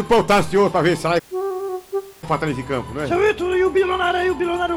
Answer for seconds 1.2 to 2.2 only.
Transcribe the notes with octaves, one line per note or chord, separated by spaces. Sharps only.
F#4
G4
F#4
G4
F#4
G4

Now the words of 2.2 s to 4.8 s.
Fortaleza em campo, não é? Seu Wilton, e o bilionário aí, o bilionário